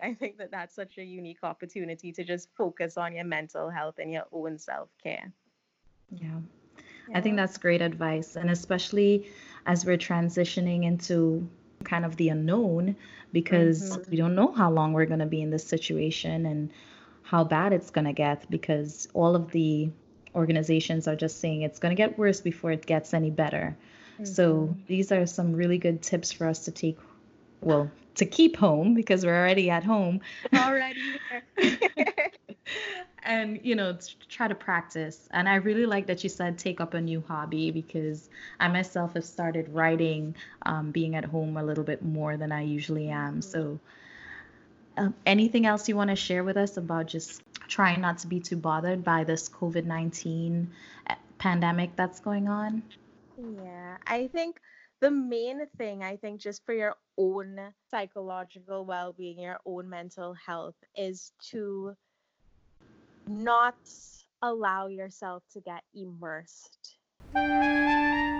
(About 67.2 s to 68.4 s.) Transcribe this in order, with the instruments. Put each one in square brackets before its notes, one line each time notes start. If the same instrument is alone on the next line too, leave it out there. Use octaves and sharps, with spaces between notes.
[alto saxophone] D4 [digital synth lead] G5
[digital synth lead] G#5
A5
A#5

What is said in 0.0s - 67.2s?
I think that that's such a unique opportunity to just focus on your mental health and your own self-care. Yeah. I think that's great advice. And especially as we're transitioning into kind of the unknown, because mm-hmm. we don't know how long we're going to be in this situation. And how bad it's going to get because all of the organizations are just saying it's going to get worse before it gets any better. Mm-hmm. So these are some really good tips for us to take well, to keep home because we're already at home. Already. and you know try to practice. And i really like that you said take up a new hobby because i myself have started writing um, being at home a little bit more than i usually am. So um, anything else you want to share with us about just trying not to be too bothered by this COVID 19 eh, pandemic that's going on? Yeah, I think the main thing, I think, just for your own psychological well being, your own mental health, is to not allow yourself to get immersed